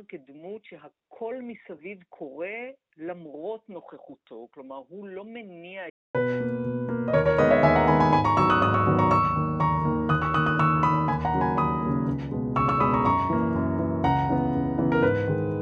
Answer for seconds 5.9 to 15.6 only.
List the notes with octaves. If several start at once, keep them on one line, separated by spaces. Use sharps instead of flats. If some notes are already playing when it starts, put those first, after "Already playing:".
B2 B4
A#3
B2
A#3
D#5
D#2 A#4 C#5
A#4 C#5
D#3 G#3 B3 B4 D#5
C#5 E5
D#2 E5 G#5
F#5 A#5
D#3 G#3 B3 G#5 B5
G#5 B5
G#2 G#5 B5
A#5 C#6
D#3 F#3 B3 C#6 E6
D#6 F#6
G#2 D#6 F#6
C#6 E6
D#3 F#3 B3
A#5 C#6
D#2 C#6 E6
D#3 A#3
D#2 A#5 C#6
D#3 A#3
D#2 D#6 F#6
C#6 E6
D#3 A#3 D#6 F#6
D#6 F#6
D#2 C#6 E6
D#3 A#3 B5 D#6
D#2 G#5 B5
F#5 A#5
C#3 F#3 A#3
G#5 B5
D#2 B5 D#6
C#3 F#3 A#3
C#2
B2 G#3
C#2 C#6 E6
C#6 E6
B2 G#3 B5 D#6
A#5 C#6
F#2 A#5 C#6
E3 A#3
F#2
E3 A#3
C#2 F#5 A#5
C#3 E3 B3
C#2
C#3 E3 B3
A#4
G#2 B4
D#3 G#3